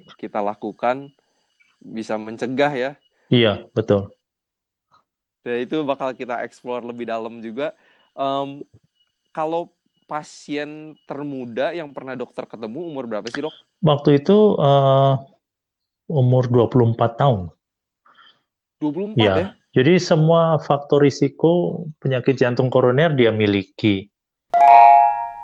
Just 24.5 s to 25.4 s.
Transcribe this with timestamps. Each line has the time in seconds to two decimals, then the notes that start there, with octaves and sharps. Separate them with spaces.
24.54 F5
24.61 G#5
24.68 A#5